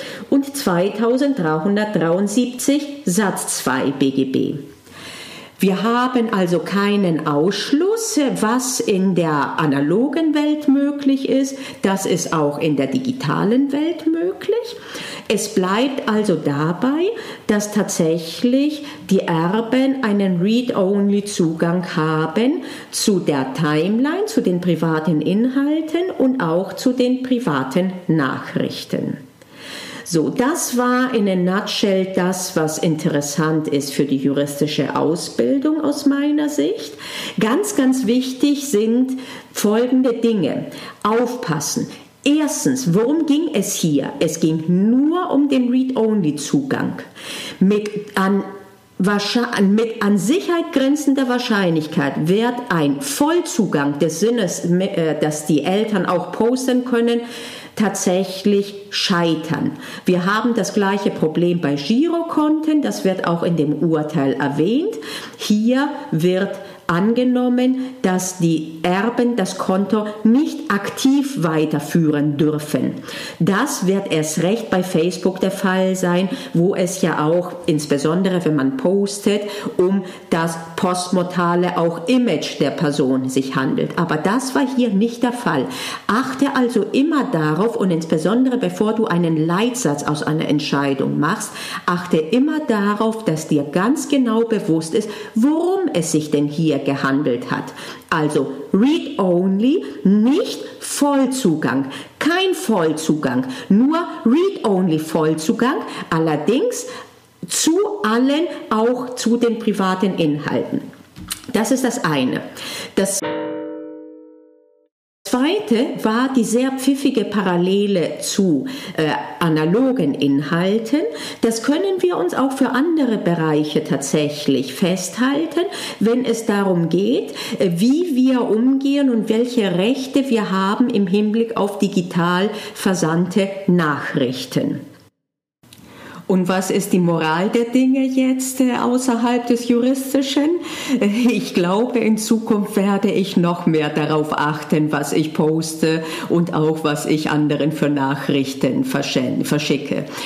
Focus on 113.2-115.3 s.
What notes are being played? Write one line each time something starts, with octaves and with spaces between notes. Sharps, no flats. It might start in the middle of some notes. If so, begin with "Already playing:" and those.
D#4 A4 B4 D5 A#5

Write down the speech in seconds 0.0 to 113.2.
und 2373 Satz 2 BGB. Wir haben also keinen Ausschluss, was in der analogen Welt möglich ist. Das ist auch in der digitalen Welt möglich. Es bleibt also dabei, dass tatsächlich die Erben einen Read-Only-Zugang haben zu der Timeline, zu den privaten Inhalten und auch zu den privaten Nachrichten. So, das war in a nutshell das, was interessant ist für die juristische Ausbildung aus meiner Sicht. Ganz, ganz wichtig sind folgende Dinge. Aufpassen. Erstens, worum ging es hier? Es ging nur um den Read-Only-Zugang. Mit an mit an Sicherheit grenzender Wahrscheinlichkeit wird ein Vollzugang des Sinnes, äh, dass die Eltern auch posten können, tatsächlich scheitern. Wir haben das gleiche Problem bei Girokonten, das wird auch in dem Urteil erwähnt. Hier wird angenommen, dass die Erben das Konto nicht aktiv weiterführen dürfen. Das wird erst recht bei Facebook der Fall sein, wo es ja auch, insbesondere wenn man postet, um das postmortale auch Image der Person sich handelt. Aber das war hier nicht der Fall. Achte also immer darauf und insbesondere bevor du einen Leitsatz aus einer Entscheidung machst, achte immer darauf, dass dir ganz genau bewusst ist, worum es sich denn hier gehandelt hat. Also Read-Only, nicht Vollzugang, kein Vollzugang, nur Read-Only Vollzugang, allerdings zu allen, auch zu den privaten Inhalten. Das ist das eine. Das